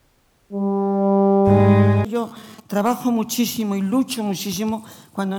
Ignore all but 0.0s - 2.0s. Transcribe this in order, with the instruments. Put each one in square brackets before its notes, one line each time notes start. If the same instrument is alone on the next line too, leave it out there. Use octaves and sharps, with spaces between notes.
[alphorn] G3
[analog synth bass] G#2 [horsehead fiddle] G#3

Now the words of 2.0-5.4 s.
yo trabajo muchísimo y lucho muchísimo cuando